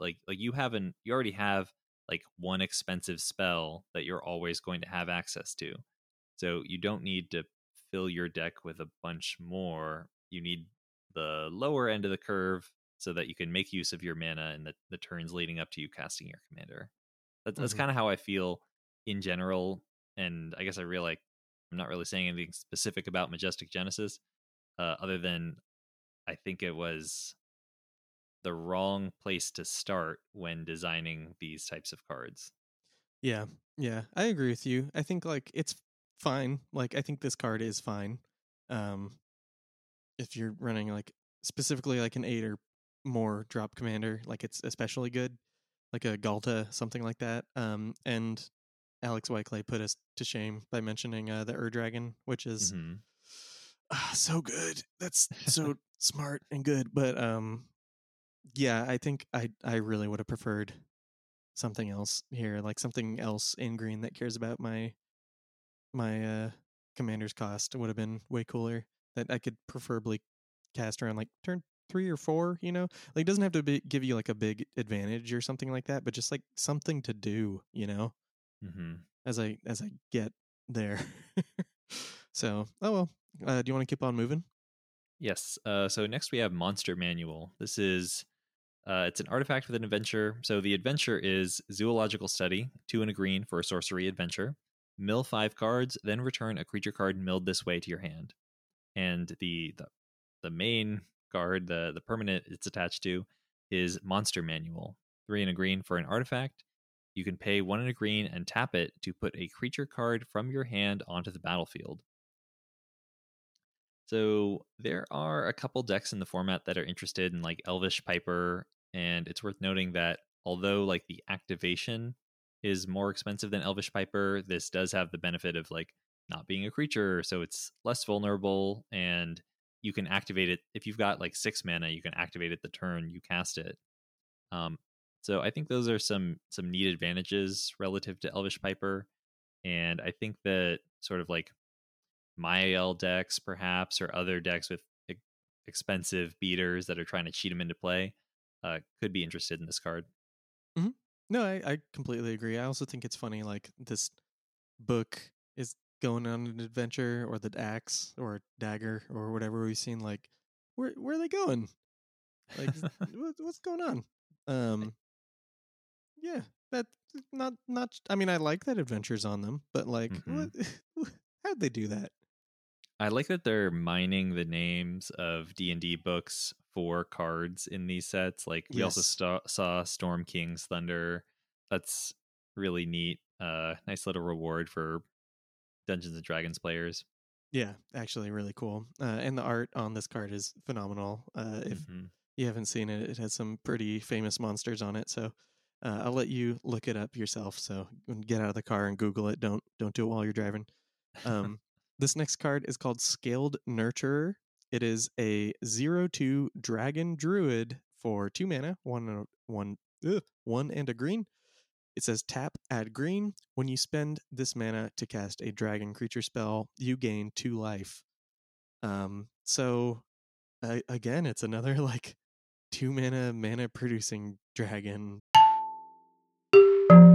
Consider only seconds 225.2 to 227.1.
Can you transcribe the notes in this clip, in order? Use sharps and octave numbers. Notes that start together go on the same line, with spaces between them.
A5
G4
F3